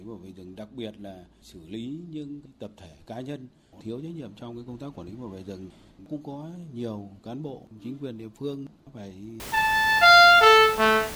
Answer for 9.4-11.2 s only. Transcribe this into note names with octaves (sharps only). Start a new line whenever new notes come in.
A5
F5
A4
A3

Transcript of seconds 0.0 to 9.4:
bảo vệ rừng đặc biệt là xử lý những tập thể cá nhân thiếu trách nhiệm trong cái công tác quản lý bảo vệ rừng. Cũng có nhiều cán bộ chính quyền địa phương phải